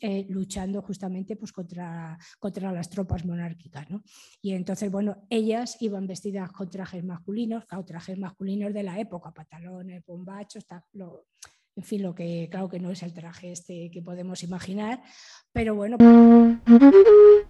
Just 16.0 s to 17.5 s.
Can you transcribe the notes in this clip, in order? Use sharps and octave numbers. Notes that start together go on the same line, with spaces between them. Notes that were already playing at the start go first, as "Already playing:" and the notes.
Already playing: A#3
A#3
C#4
G4
A#4
G#4